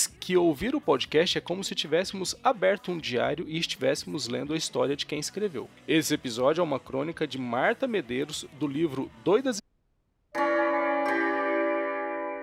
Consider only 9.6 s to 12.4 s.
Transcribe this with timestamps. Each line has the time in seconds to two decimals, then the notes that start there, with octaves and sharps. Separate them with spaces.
10.35 E3 C#4 D5
11.06 E3 G4